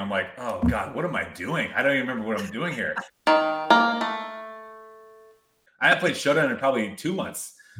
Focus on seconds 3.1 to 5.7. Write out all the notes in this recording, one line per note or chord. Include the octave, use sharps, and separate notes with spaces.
D#3
A#3
A3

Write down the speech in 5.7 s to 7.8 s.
I haven't played Showdown in probably two months.